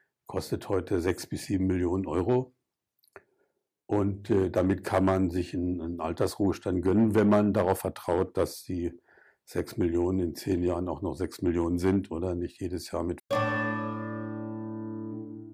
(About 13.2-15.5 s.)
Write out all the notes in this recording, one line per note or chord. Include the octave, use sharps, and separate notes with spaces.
A2 D4 C#5